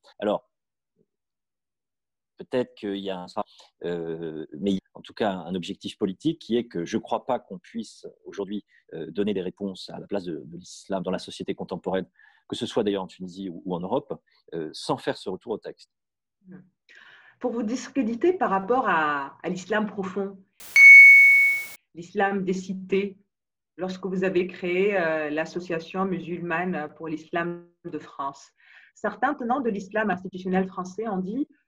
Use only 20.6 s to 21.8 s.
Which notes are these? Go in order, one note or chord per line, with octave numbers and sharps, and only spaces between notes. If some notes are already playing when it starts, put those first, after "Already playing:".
C#7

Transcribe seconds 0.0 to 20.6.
Alors, peut-être qu'il y a un, euh, mais en tout cas un objectif politique qui est que je ne crois pas qu'on puisse aujourd'hui euh, donner des réponses à la place de, l'islam dans la société contemporaine, que ce soit d'ailleurs en Tunisie ou, en Europe, euh, sans faire ce retour au texte. Pour vous discréditer par rapport à, à l'islam profond,